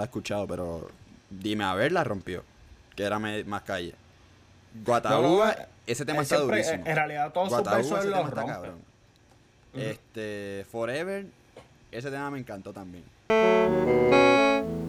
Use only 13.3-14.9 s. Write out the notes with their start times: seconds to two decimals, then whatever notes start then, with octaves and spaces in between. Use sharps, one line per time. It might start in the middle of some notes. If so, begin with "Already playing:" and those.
Already playing: A3
13.40 F#3
13.63 D#2
13.86 B2
14.11 C#4
14.34 A3
14.57 E2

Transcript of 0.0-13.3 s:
la he escuchado, pero Dime a ver la rompió, que era me- más calle. Guataúba, No, no, ese tema él está siempre- durísimo. en realidad todos sus Guataúba, versos él tema los está rompe. cabrón. Este, Forever, ese tema me encantó también.